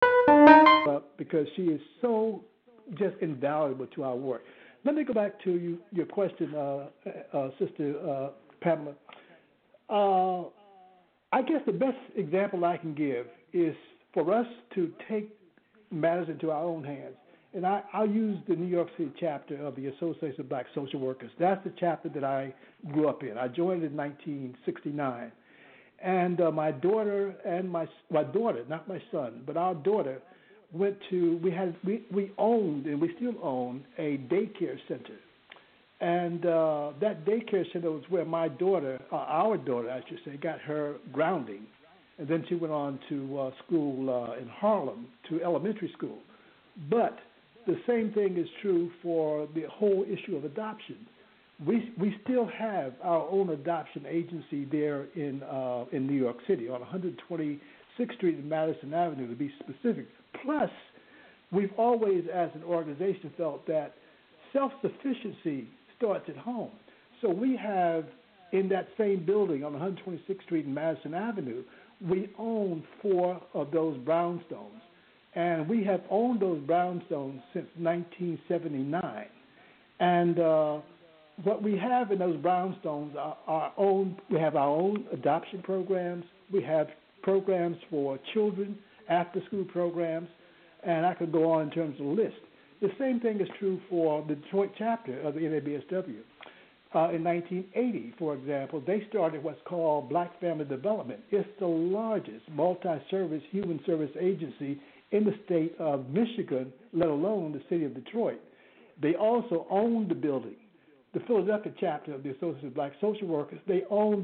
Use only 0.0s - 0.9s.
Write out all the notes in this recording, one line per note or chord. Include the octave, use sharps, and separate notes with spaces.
B4
D4
D#4
C6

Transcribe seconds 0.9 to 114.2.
up, because she is so just invaluable to our work. Let me go back to you, your question, uh, uh, Sister uh, Pamela. Uh, I guess the best example I can give is for us to take matters into our own hands. And I, I'll use the New York City chapter of the Association of Black Social Workers. That's the chapter that I grew up in. I joined in 1969. And uh, my daughter and my my daughter, not my son, but our daughter, went to we had we we owned and we still own a daycare center, and uh, that daycare center was where my daughter, uh, our daughter, I should say, got her grounding, and then she went on to uh, school uh, in Harlem to elementary school, but the same thing is true for the whole issue of adoption we we still have our own adoption agency there in uh, in New York City on 126th Street and Madison Avenue to be specific. Plus, we've always, as an organization, felt that self sufficiency starts at home. So we have in that same building on 126th Street and Madison Avenue, we own four of those brownstones, and we have owned those brownstones since 1979, and uh, what we have in those brownstones are our own. We have our own adoption programs. We have programs for children, after-school programs, and I could go on in terms of the list. The same thing is true for the Detroit chapter of the NABSW. Uh, in 1980, for example, they started what's called Black Family Development. It's the largest multi-service human service agency in the state of Michigan, let alone the city of Detroit. They also own the building the Philadelphia chapter of the Association of Black Social Workers, they own